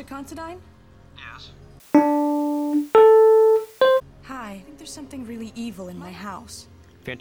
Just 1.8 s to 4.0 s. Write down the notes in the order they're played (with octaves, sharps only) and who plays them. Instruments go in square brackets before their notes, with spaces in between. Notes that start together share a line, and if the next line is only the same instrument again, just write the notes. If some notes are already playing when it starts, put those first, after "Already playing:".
[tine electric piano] D4
A4
C5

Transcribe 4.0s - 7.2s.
Hi. I think there's something really evil in my house.